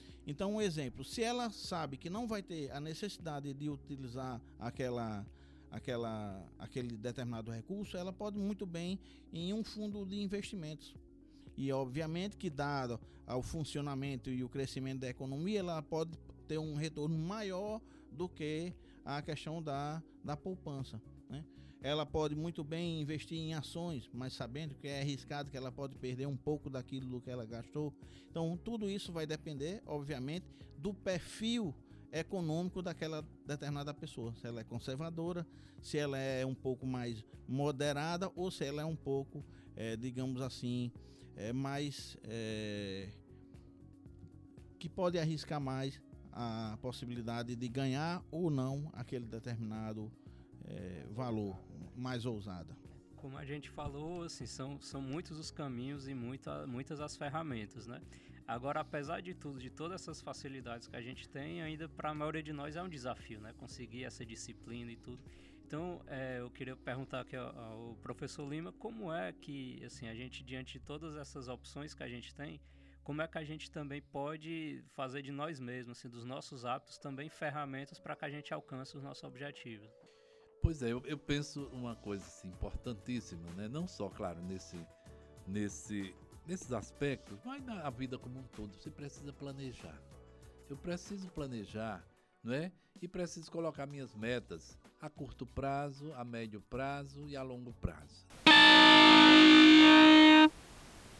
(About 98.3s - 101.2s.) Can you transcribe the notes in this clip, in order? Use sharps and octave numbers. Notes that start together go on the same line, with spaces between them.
D#4 A5